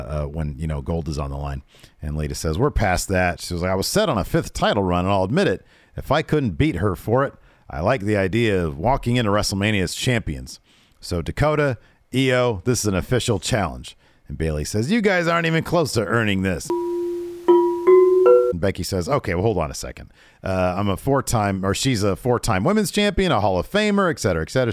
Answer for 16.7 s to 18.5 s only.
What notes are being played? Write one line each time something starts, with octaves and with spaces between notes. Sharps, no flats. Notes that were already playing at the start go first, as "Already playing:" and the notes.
Already playing: F4
F4
F#4
B4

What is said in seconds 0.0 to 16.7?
uh, when you know gold is on the line, and Lita says we're past that. She was like, I was set on a fifth title run, and I'll admit it. If I couldn't beat her for it, I like the idea of walking into WrestleMania as champions. So Dakota, Io, this is an official challenge. And Bayley says, You guys aren't even close to earning this.